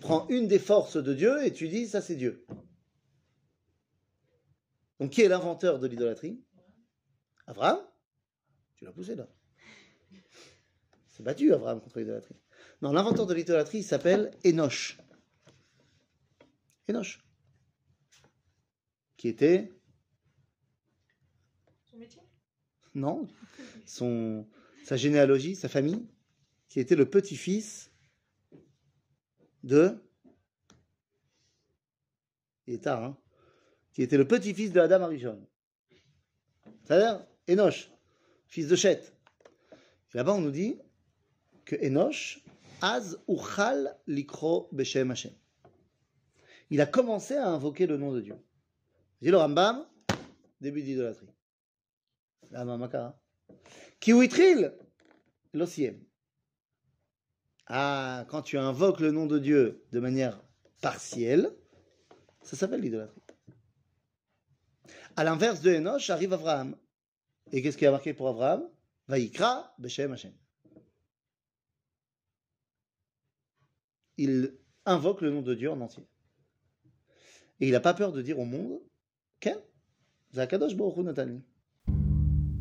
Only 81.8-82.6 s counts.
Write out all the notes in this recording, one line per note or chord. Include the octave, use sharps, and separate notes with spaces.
A1 D2 G2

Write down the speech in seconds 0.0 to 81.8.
prends une des forces de Dieu et tu dis, ça c'est Dieu. Donc qui est l'inventeur de l'idolâtrie? Abraham Tu l'as poussé là. C'est battu Abraham contre l'idolâtrie. Non, l'inventeur de l'idolâtrie s'appelle Enoch. Enoch. Qui était. Son métier? Non. Son, sa généalogie, sa famille. Qui était le petit-fils de. Il hein Qui était le petit-fils de Adam Arishon. C'est-à-dire Enoch, fils de Chet. Et là-bas, on nous dit que Enoch, Az Uchal Likro Beshem Hashem. Il a commencé à invoquer le nom de Dieu. Dit le Rambam, début d'idolâtrie. La mamakara. Kiwitril, l'osiem. Ah, quand tu invoques le nom de Dieu de manière partielle, ça s'appelle l'idolâtrie. À l'inverse de Enoch, arrive Abraham. Et qu'est-ce qui a marqué pour Abraham? Vaikra Beshem Hashem. Il invoque le nom de Dieu en entier. Et il n'a pas peur de dire au monde.